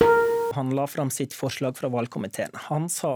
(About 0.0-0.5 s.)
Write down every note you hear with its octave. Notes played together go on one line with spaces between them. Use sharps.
A#4